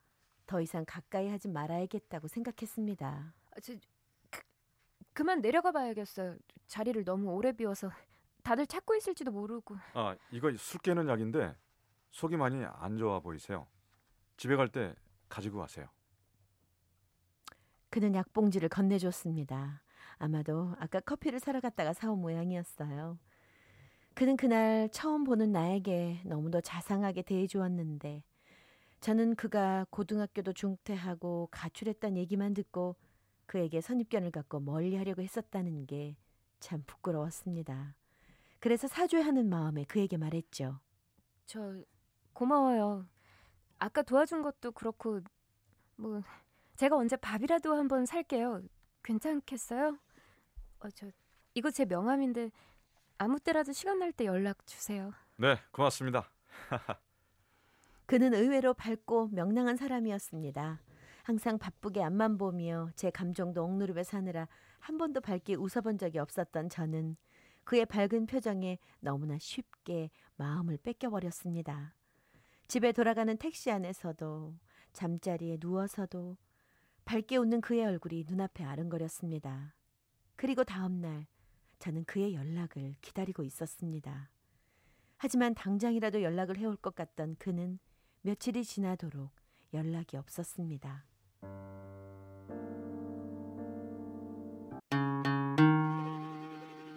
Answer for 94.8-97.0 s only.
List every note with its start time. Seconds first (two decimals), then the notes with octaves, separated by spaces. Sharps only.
94.92 C#3
95.25 C#3
95.58 D#3